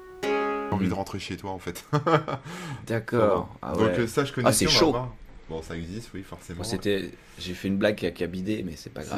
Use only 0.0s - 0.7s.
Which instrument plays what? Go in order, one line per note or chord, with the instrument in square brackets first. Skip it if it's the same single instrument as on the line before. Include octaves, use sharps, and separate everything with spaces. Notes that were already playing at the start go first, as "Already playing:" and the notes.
Already playing: [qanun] F#4
G#3 C#4 G#4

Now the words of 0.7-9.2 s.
envie de rentrer chez toi, en fait. D'accord. Ah Donc ouais. euh, ça, je connais. Ah, c'est chaud. Bon, ça existe, oui, forcément. Bon, c'était, j'ai fait une blague qui a, qui a bidé, mais c'est pas grave.